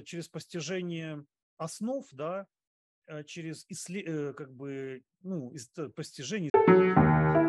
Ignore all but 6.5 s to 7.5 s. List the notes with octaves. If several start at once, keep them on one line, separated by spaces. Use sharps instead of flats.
A4
F#3
D#2
E4